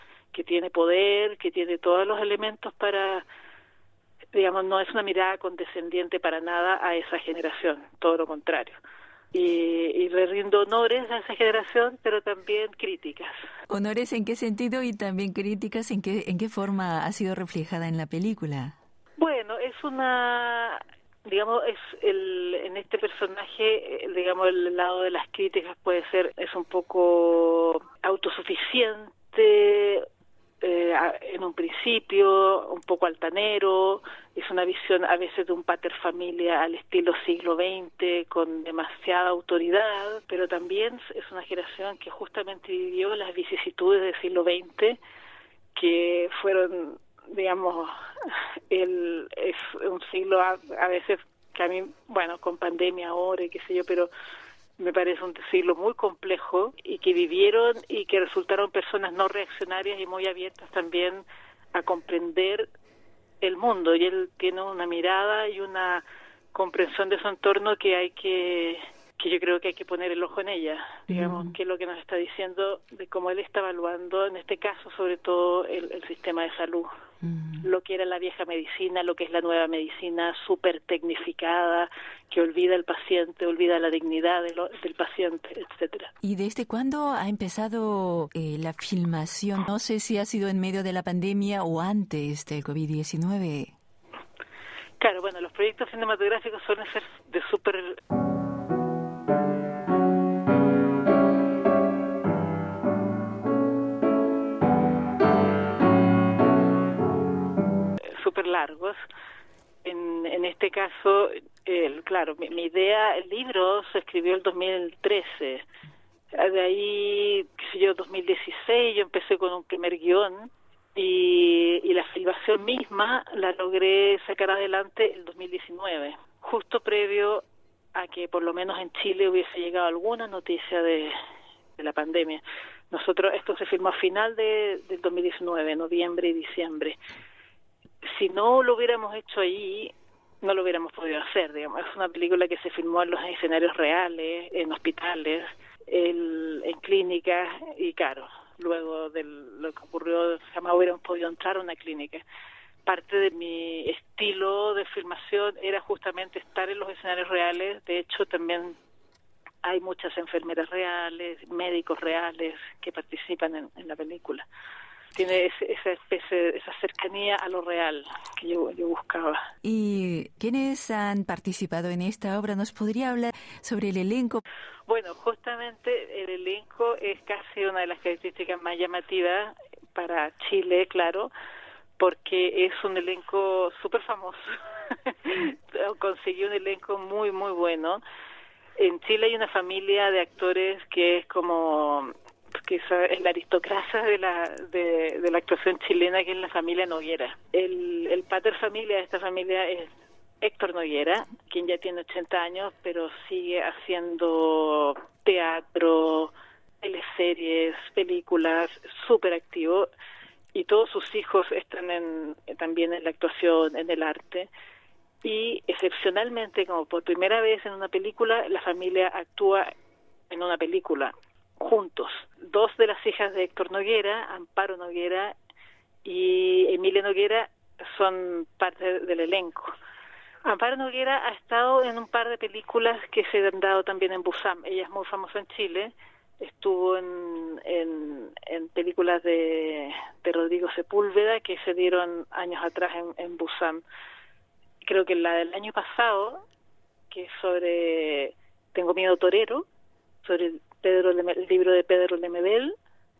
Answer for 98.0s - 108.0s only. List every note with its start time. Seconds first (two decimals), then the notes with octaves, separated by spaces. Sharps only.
98.10 E2 B2 G3 C#4
98.69 E3 B3 F#4
99.28 D3 G3 D4
99.87 F#3 C#4 F#4
100.47 C#3 G3 B3
101.06 G3 C#4 E4 G4
101.65 G3 C#4 G4 C#5 E5
102.24 G2 E3 G3
102.83 A2 G3 D4 F#4
103.42 B2 A3 C#4
104.02 A3 C#4 E4
104.61 E2 D3 G3 B3
105.20 G2 D3 A3 E4 G4
105.80 A2 F#3 C#4
106.39 B2 F#3 C#4 E4 A4
106.98 F#2 C#3 F#3 A3
107.57 G2 E3 G3